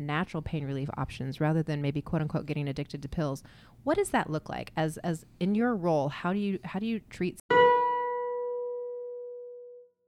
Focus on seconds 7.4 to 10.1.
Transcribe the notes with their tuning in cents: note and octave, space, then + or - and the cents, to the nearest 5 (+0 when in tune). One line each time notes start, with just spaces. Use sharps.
B4 -20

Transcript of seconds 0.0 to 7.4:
natural pain relief options rather than maybe quote unquote getting addicted to pills. What does that look like? As as in your role, how do you how do you treat